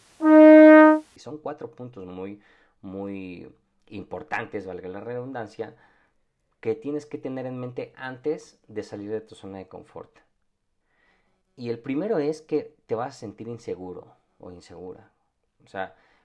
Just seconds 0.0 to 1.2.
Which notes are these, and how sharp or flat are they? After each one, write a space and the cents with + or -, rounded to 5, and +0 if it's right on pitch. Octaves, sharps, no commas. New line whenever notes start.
D#4 -10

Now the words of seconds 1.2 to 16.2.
Y son cuatro puntos muy, muy importantes, valga la redundancia, que tienes que tener en mente antes de salir de tu zona de confort. Y el primero es que te vas a sentir inseguro o insegura. O sea,